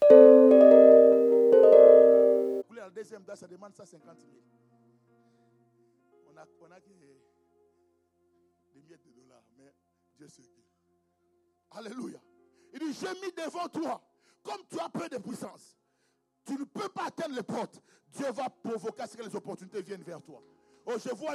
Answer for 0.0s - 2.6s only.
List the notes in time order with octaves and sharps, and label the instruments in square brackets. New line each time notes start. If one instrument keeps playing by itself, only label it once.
[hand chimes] D5
C4 A4 C5
G4 D5
D#5
A#4 D5
C4 A#4
A#4
G4 A#4
A4 C5
D#5
C4 A#4 D5
G4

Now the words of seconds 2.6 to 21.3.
couler la deuxième date, ça demande 150 000. On a, on a des miettes de dollars, mais Dieu sait qui. Alléluia. Il dit, j'ai mis devant toi, comme tu as peu de puissance, tu ne peux pas atteindre les portes. Dieu va provoquer ce que les opportunités viennent vers toi. Oh, je vois